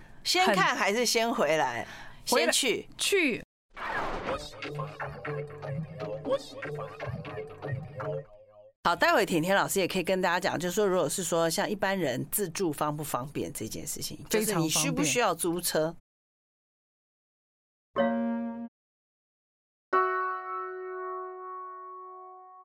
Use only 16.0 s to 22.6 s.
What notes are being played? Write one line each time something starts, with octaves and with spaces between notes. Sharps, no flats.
A#3 G4 C#5 F5
F#4 E5